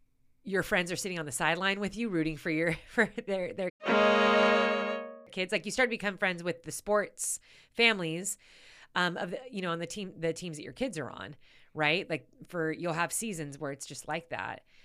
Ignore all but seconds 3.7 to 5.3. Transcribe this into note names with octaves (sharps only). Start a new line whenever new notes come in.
G#3 A#3 C#5 D#5